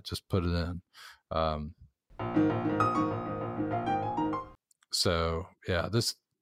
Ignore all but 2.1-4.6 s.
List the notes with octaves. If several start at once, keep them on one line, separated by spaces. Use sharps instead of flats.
A#1
G#2 D#3
A#1
G#2 D#3
A#1 D#6
G#2 D#3 C#6
A#1
G#2 D#3
A#1
G#2 D#3
A#1 F5
G#2 D#3 G5
A#1 G#5
G#2 D#3 A#5
C6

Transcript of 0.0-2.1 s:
Just put it in. Um,